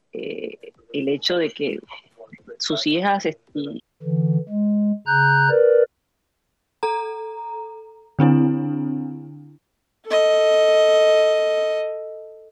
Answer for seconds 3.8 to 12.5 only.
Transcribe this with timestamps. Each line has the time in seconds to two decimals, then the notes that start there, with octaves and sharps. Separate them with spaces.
4.03 D3 E3
4.49 G#3
5.07 C#3 A#5 F#6 G6
5.50 A#4 B4 D5
6.83 A4 A#5
8.19 D3 C4 D4 E4
10.06 A4 D#5